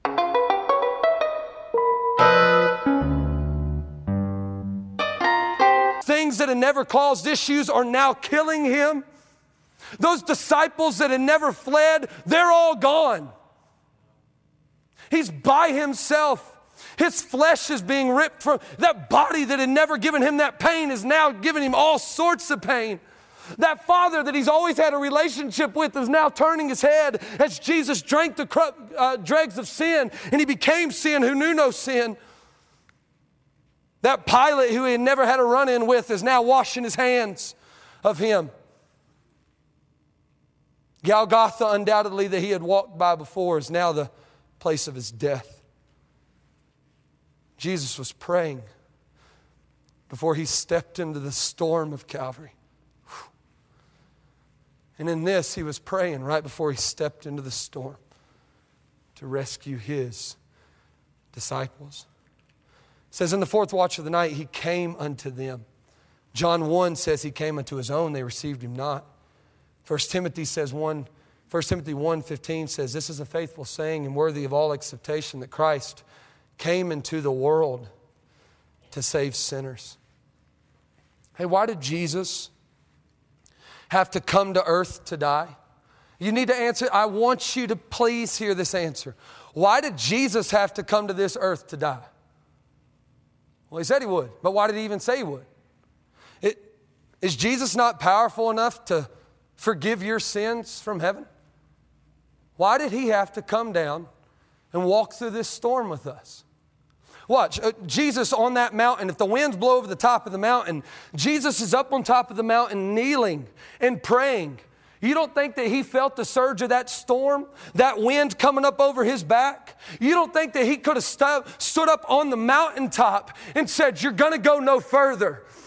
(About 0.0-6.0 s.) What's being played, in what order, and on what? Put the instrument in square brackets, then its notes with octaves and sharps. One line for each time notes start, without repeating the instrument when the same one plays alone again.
[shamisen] C#3
F4
B4
G4
C#5
B4
E5
D#5
[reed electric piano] A#4 B5
[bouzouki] F3 D#5 [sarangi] B4 [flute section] E6
[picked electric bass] C#4
D2
G2
[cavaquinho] D5 D#5 D#6
F4 A#5
G4 C5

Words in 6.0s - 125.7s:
things that had never caused issues are now killing him. Those disciples that had never fled, they're all gone. He's by himself. His flesh is being ripped from that body that had never given him that pain is now giving him all sorts of pain. That father that he's always had a relationship with is now turning his head as Jesus drank the uh, dregs of sin and he became sin who knew no sin. That Pilate who he had never had a run in with is now washing his hands of him. Golgotha, undoubtedly, that he had walked by before, is now the place of his death. Jesus was praying before he stepped into the storm of Calvary. And in this, he was praying right before he stepped into the storm to rescue his disciples. It says, In the fourth watch of the night, he came unto them. John 1 says he came unto his own, they received him not. 1 Timothy says 1, 1 Timothy 1 15 says, This is a faithful saying and worthy of all acceptation that Christ came into the world to save sinners. Hey, why did Jesus have to come to earth to die? You need to answer. I want you to please hear this answer. Why did Jesus have to come to this earth to die? Well, he said he would, but why did he even say he would? It, is Jesus not powerful enough to forgive your sins from heaven? Why did he have to come down and walk through this storm with us? Watch, uh, Jesus on that mountain, if the winds blow over the top of the mountain, Jesus is up on top of the mountain kneeling and praying. You don't think that he felt the surge of that storm, that wind coming up over his back? You don't think that he could have stu- stood up on the mountaintop and said, You're going to go no further?